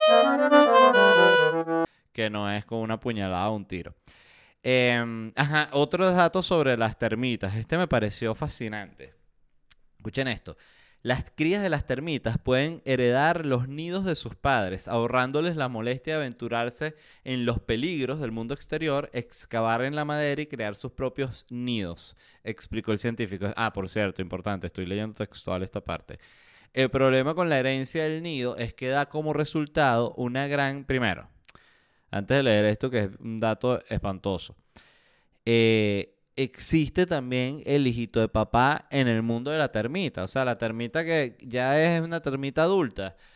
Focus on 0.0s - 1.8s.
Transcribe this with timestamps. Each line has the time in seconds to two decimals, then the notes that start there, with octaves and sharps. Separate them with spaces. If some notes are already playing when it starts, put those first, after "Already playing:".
Already playing: D#5
0.08 A#3 C4
0.23 B3 C#4
0.37 C4 D4
0.51 C4 D4 D5
0.65 A#3 C4
0.72 C5
0.79 A3 B3
0.93 G3 A3 B4
1.15 F3 G3
1.36 D#3
1.50 E3
1.65 E3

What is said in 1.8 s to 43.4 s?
que no es con una puñalada o un tiro. Eh, ajá, otros datos sobre las termitas. Este me pareció fascinante. Escuchen esto. Las crías de las termitas pueden heredar los nidos de sus padres, ahorrándoles la molestia de aventurarse en los peligros del mundo exterior, excavar en la madera y crear sus propios nidos, explicó el científico. Ah, por cierto, importante, estoy leyendo textual esta parte. El problema con la herencia del nido es que da como resultado una gran, primero, antes de leer esto, que es un dato espantoso. Eh, existe también el hijito de papá en el mundo de la termita. O sea, la termita que ya es una termita adulta.